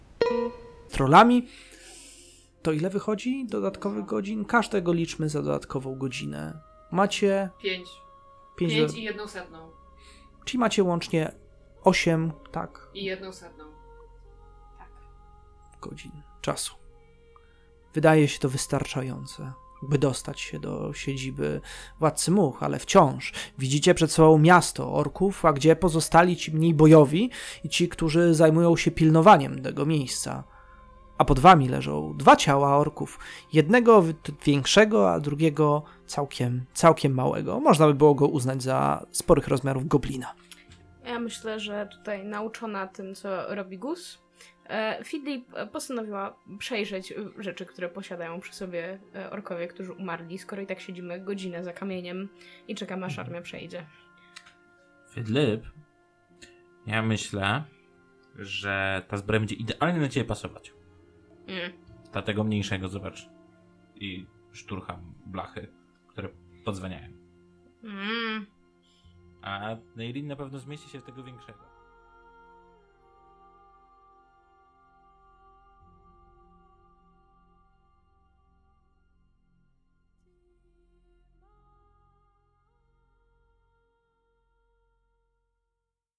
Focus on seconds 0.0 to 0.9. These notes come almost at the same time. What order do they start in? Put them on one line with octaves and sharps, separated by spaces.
A#4 B4 A#3